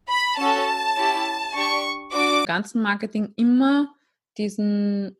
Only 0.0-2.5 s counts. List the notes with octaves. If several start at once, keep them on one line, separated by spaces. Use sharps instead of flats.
B5
C#4 F#4 A4 A5
C#4 E4 G4
D4 G4 C#6
D4 F#4 D6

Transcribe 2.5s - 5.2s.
ganzen Marketing immer diesen